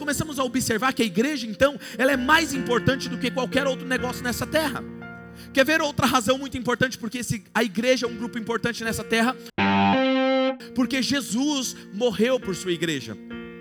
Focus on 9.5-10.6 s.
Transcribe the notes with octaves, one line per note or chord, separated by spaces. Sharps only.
G2
C4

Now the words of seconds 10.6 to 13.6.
Porque Jesus morreu por sua igreja.